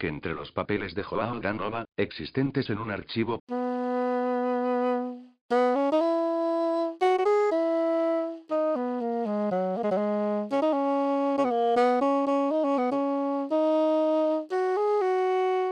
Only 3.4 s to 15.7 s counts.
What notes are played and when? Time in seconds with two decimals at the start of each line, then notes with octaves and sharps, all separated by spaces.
3.50 B3
5.51 B3
5.75 C#4
5.92 D#4
6.00 E4
7.01 F#4
7.19 F#4
7.26 G#4
7.51 E4
8.51 D#4
8.76 B3
9.01 A#3
9.26 G#3
9.51 F#3
9.77 A#3
9.83 G#3
9.91 F#3
9.97 G#3
10.51 C#4
10.62 D#4
10.73 C#4
11.38 C#4
11.44 B3
11.51 A#3
11.76 B3
12.01 C#4
12.27 C#4
12.51 D#4
12.64 C#4
12.78 B3
12.91 C#4
13.51 D#4
14.51 F#4
14.77 G#4
15.01 F#4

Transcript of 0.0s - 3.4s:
que entre los papeles de Joao Ganova, existentes en un archivo